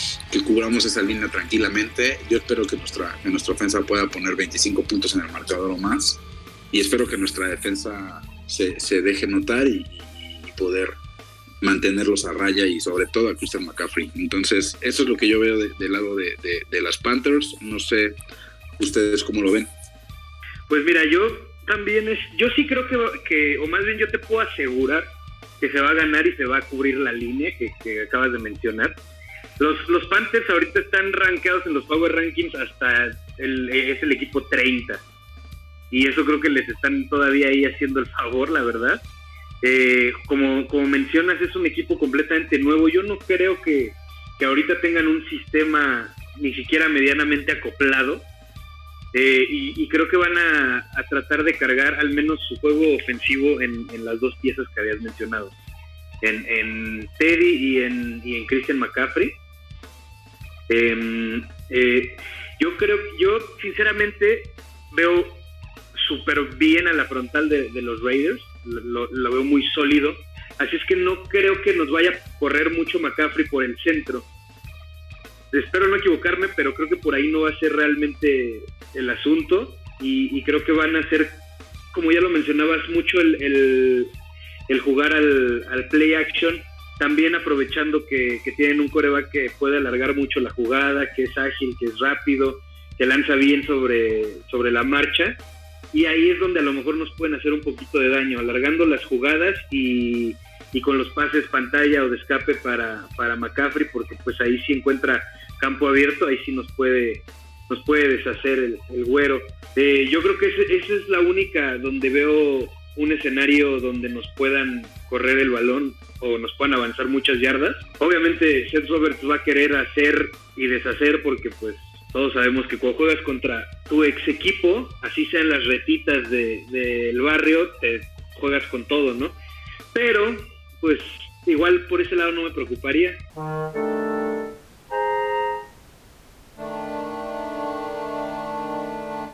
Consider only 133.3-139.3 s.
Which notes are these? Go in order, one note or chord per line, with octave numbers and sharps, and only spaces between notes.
D#3
D#3 G3 A3 D4 A4
G#4 C5 A#5
D#3 A3 D4